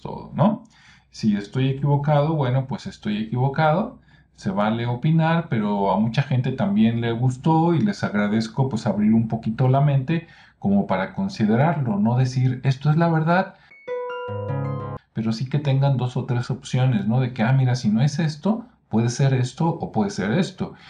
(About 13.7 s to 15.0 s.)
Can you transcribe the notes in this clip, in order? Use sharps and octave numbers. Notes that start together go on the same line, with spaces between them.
C#7
B4
F6
G#2
C#3
C6
C#2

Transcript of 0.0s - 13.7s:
todo, ¿no? Si estoy equivocado, bueno, pues estoy equivocado. Se vale opinar, pero a mucha gente también le gustó y les agradezco pues abrir un poquito la mente como para considerarlo, no decir esto es la verdad,